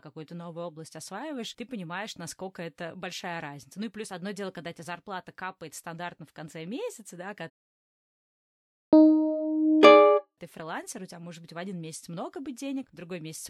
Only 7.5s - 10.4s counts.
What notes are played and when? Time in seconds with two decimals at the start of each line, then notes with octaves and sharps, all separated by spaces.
8.93 D#4
9.83 G#4 D5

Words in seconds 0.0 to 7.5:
какую-то новую область осваиваешь, ты понимаешь, насколько это большая разница. Ну и плюс одно дело, когда тебе зарплата капает стандартно в конце месяца, да, когда